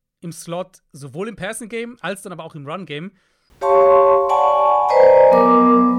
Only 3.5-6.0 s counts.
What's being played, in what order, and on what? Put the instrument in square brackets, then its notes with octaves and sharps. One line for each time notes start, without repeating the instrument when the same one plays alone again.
[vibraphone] G4 C#5 F5 A5 C6 C#6
D5 F#5 G#5 A5 B5 C#6
B4 C5 D5 D#5 G#5 A#5
F#3 B3 A#4 D6